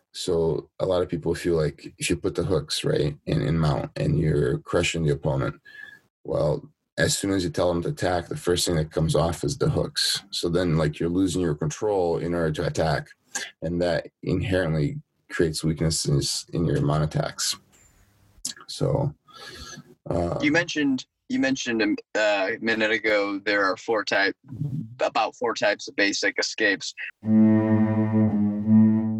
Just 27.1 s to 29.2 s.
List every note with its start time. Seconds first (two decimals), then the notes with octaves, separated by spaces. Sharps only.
27.26 A2
28.31 G#2
28.67 A2